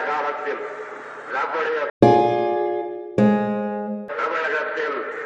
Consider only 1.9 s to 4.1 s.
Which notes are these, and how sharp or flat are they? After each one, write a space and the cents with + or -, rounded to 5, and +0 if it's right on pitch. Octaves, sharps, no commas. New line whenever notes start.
F4 +25 G#4 +0 D5 +0
G#3 +0 C5 +0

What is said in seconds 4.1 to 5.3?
தமிழகத்தில்